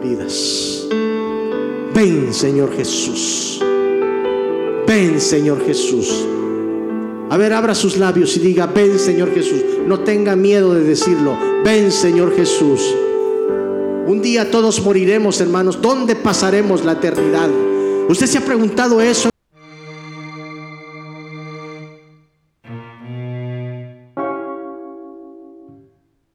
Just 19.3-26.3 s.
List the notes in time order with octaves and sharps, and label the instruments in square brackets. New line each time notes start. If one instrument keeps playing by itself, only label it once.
[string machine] D#3 D6 C7
[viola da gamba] A#2
B2
[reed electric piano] C#4 E4 G4 F5 C#6